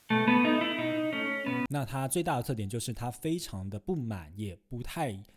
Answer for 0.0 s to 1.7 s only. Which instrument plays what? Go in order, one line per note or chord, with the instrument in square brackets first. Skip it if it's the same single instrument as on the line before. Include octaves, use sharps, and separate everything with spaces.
[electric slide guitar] B2 A3
B3
A3 D#4
E4
B2 D#4
A3 C#4
B2 B3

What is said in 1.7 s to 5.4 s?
那他最大的特点就是他非常的不满，也不太